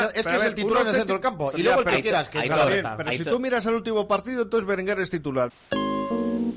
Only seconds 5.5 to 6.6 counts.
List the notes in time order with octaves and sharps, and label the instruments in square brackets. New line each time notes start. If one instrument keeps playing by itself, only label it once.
[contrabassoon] G#1 [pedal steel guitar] C#5 C6
[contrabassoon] B1 [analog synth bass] A#3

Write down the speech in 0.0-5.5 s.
Es que es el titular en el centro del campo. Y luego el que quieras, que Pero si tú miras el último partido, entonces Berenguer es titular.